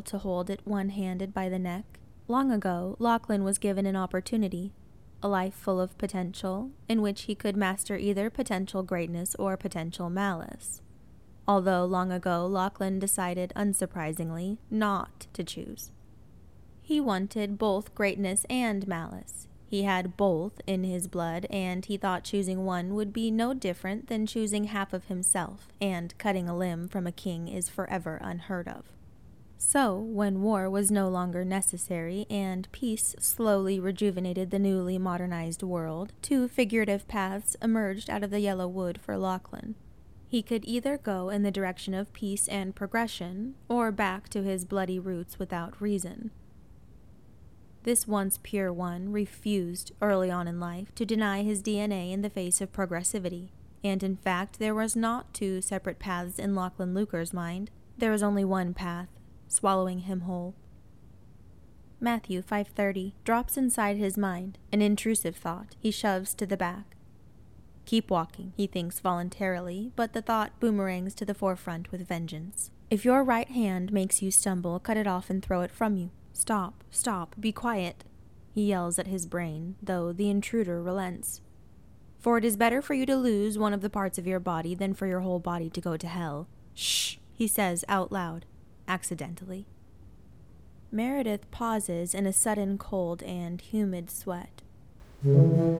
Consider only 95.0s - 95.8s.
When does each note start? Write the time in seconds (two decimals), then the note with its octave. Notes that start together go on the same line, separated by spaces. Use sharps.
95.22 C#3
95.34 E3
95.53 E3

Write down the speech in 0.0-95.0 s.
to hold it one handed by the neck. Long ago, Lachlan was given an opportunity a life full of potential, in which he could master either potential greatness or potential malice. Although long ago Lachlan decided, unsurprisingly, not to choose. He wanted both greatness and malice. He had both in his blood, and he thought choosing one would be no different than choosing half of himself, and cutting a limb from a king is forever unheard of. So, when war was no longer necessary and peace slowly rejuvenated the newly modernized world, two figurative paths emerged out of the yellow wood for Lachlan. He could either go in the direction of peace and progression, or back to his bloody roots without reason. This once pure one refused, early on in life, to deny his DNA in the face of progressivity, and in fact there was not two separate paths in Lachlan Lucre's mind. There was only one path, swallowing him whole. Matthew 5:30 drops inside his mind, an intrusive thought he shoves to the back. Keep walking, he thinks voluntarily, but the thought boomerangs to the forefront with vengeance. If your right hand makes you stumble, cut it off and throw it from you. Stop, stop, be quiet, he yells at his brain, though the intruder relents. For it is better for you to lose one of the parts of your body than for your whole body to go to hell. Shh, he says out loud accidentally. Meredith pauses in a sudden cold and humid sweat.